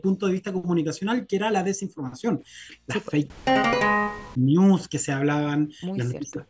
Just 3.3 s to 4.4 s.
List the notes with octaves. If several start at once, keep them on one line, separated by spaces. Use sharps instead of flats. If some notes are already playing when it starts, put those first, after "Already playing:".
C4
G#3
A#3
B4
G#3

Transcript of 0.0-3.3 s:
punto de vista comunicacional, que era la desinformación, las fake